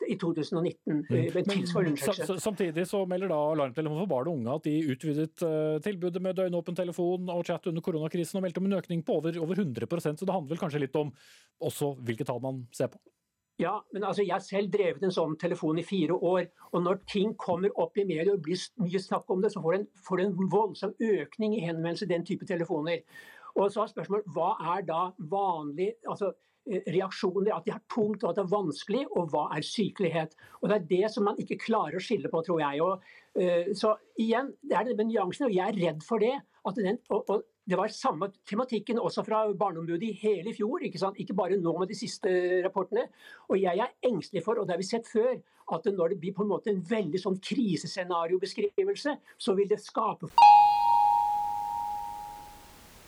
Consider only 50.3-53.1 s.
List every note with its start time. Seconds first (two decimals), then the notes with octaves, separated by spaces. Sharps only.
50.38 G#5 A#5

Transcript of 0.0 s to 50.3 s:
2019. Mm. Men, samtidig så melder da Alarmtelefonen for barn og unge at de utvidet uh, tilbudet med døgnåpen telefon og chat under koronakrisen og meldte om en økning på over, over 100% så det handler vel kanskje litt om også hvilke tall man ser på? Ja, men altså jeg har selv drevet en sånn telefon i fire år. Og når ting kommer opp i media og blir mye snakk om det, så får du en, en voldsom økning i henvendelser den type telefoner. Og så er spørsmålet hva er da vanlig altså eh, reaksjoner, at de har tungt og at det er vanskelig, og hva er sykelighet. Og Det er det som man ikke klarer å skille på, tror jeg. Og, uh, så igjen, det er det med nyansene, og jeg er redd for det. at den, og, og det var samme tematikken også fra Barneombudet i hele fjor, ikke, sant? ikke bare nå med de siste rapportene. Og jeg er engstelig for, og det har vi sett før, at når det blir på en måte en veldig sånn krisescenariobeskrivelse, så vil det skape